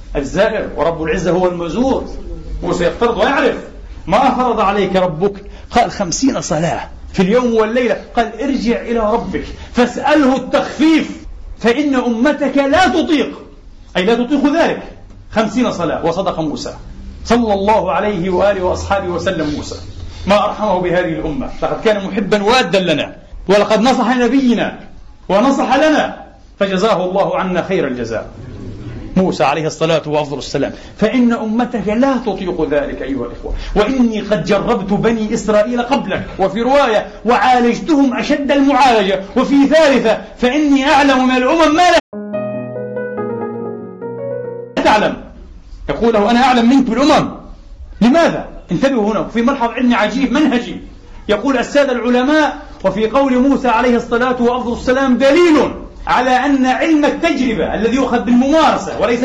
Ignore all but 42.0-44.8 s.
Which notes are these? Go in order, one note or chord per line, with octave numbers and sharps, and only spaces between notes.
G#3
B2 D#5
B2
G#3 B4
G#3 B4
A#2 G#4
A#4
A#2 G#4
A#4
F#3
G#4
F#3
B2 A#4
B2 C#5
B4
F#3 A#4